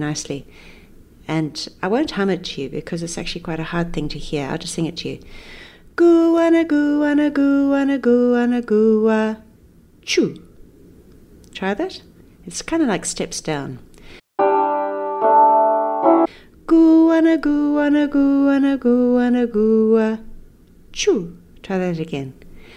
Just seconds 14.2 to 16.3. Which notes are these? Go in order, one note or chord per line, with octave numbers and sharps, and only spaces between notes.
G3 D4 G4
A3 D4
F#3 C#4 E4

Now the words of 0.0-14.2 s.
nicely. And I won't hum it to you because it's actually quite a hard thing to hear. I'll just sing it to you. Goo ana goo ana goo Guana, guana, guana, guana, gua, choo. Try that. It's kind of like steps down.